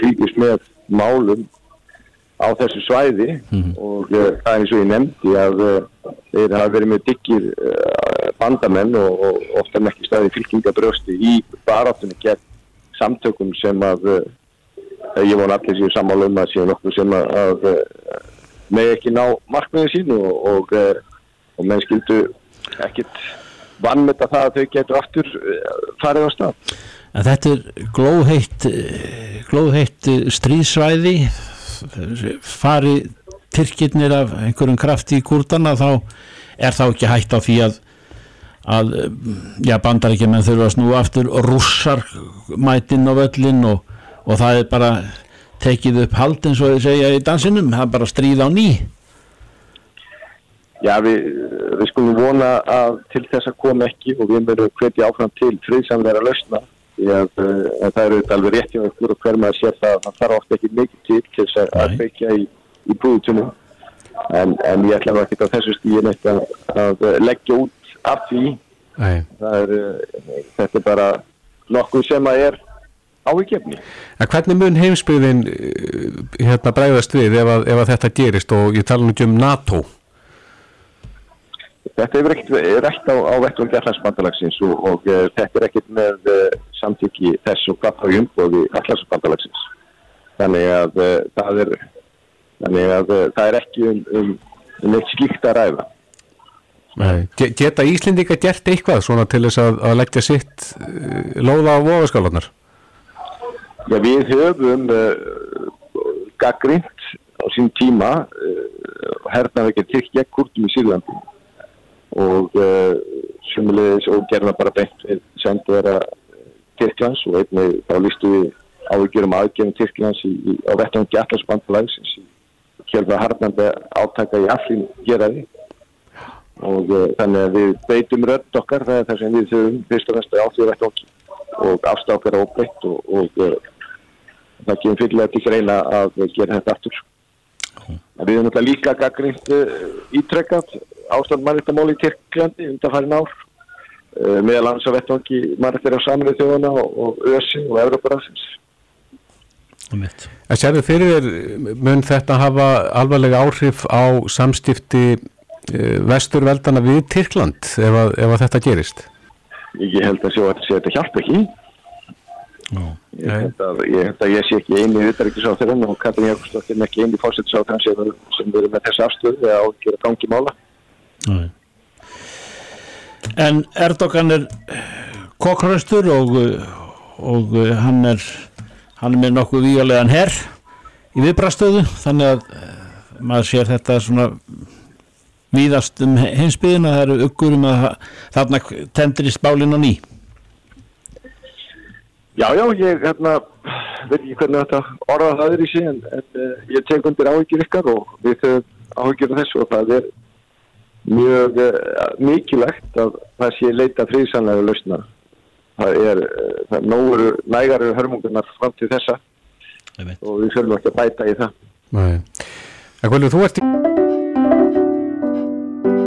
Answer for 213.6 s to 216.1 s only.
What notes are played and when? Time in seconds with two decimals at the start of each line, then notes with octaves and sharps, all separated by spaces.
213.61 C4
213.73 D4
213.84 E4
213.97 D4 F#4
214.36 C4
214.44 D4
214.51 E4
214.59 D4 F#4
214.75 D4 F#4
215.22 B3 D4
215.84 G3 B3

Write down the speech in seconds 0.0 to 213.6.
fylgjast með málum á þessu svæði. Og uh, það er eins og ég nefndi að uh, þeir hafa verið með diggir bandamenn og, og ofta með ekki staði fylkingabrösti í baráttunni gegn samtökum sem að ég von allir séu sammála um að séu nokkuð sem að, með ekki ná markmiðin sín og, og, uh, og menn skildu ekkit vannmeta það að þau getur aftur uh, farið á stað. En þetta er glóðheitt, eh, glóðheitt eh, stríðsvæði, fari Tyrkirnir af einhverjum krafti í kurdana þá er þá ekki hægt á því að að já, bandaríkjumenn þurfa að snúa aftur og rússar mætinn á völlin og, og það er bara tekið upp hald eins og þið segja í dansinum það er bara stríð á ný. Já, við, við skulum vona að til þess að koma ekki og við verðum hvetja áfram til lausna því að, uh, að það eru alveg rétt hjá ykkur og hver maður sér það það þarf ofta ekki mikið til til þess að- feikja í, í brúðutunum en, en ég ætla ekki á þessu stíðin að, að leggja út af því. Er, uh, þetta er bara nokkuð sem að er ávikefni. En hvernig mun heimsbyggðin eh, hérna bregðast við ef að, ef að þetta gerist og ég tala nú ekki um NATO Þetta hefur ekkert rætt á, á vettungi allarsbandalagsins og, og uh, þetta er ekkert með uh, samtykki þess og hvað þá í umbóði allarsbandalagsins. Þannig að uh, það er þannig að það er ekki um, um, um eitt slíkt að ræða. Nei. Ge- Geta Íslendinga gert eitthvað svona til þess að, að leggja sitt lóða á voðaskálanar? Já, við höfum uh, gaggrind á sín tíma uh, hernaði ekki gegn kurtum í Sýrlandi. Og uh, sumulegis og gerna bara beint við sendvera Tyrklands og einnig þá lístu við ávíkjurum aðgerðum Tyrklands í, í, á vettangi allarsbandalagsins í kjörða harnandi átaka í allin geraði og þannig að við beitum rödd okkar það er það sem við þurfum fyrst og næst á því vettangi og afstákar og, og uh, það kemur fylglega til greina að gera þetta aftur. En Við erum náttúrulega líka gaggrind uh, ítrekkað ástand mannréttamáli í Tyrklandi undanfærin ár uh, meðal annars að vettvangi mannréttir á saminuð þjóðana og, og ÖSI og Evroparasins. Einmitt. En sérðu fyrir þér, mun þetta hafa alvarlega áhrif á samstifti uh, vesturveldana við Tyrkland ef að, ef að þetta gerist? Ég held að sjá að þetta þetta hjálpa ekki. Ég held að ég, held að ég sé ekki eini utanríkisáþurinn og Katrin Jakobsdóttir er ekki eini fórsettisáþurinn sem, sem verður með þessi afstöðu eða ágjör að gangi mála. Nei. En Erdogan er kokkraustur og, og hann er hann er með nokkuð víulegan herr í viðbrastöðu þannig að eh, maður sér þetta svona víðast um heimsbyðin að það eru uggur um að þarna tendrist bálinn á ný Já, já, ég hérna, veit ekki hvernig þetta orða það er í sig en, en uh, ég tek undir áhyggjur ykkar og við höfum áhyggjur þessu og það er mjög uh, mikilvægt að það sé leita friðsanlega lausna. Það er, uh, það er nógur nægari hörmungunar fram til þessa og við þurfum ekki að bæta í það. Nei. En hvernig, þú ert